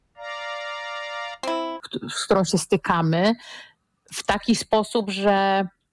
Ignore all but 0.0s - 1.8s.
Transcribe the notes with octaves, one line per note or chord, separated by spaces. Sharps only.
D5 F5 A#5
C4 E4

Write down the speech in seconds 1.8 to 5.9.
z którą się stykamy, w taki sposób, że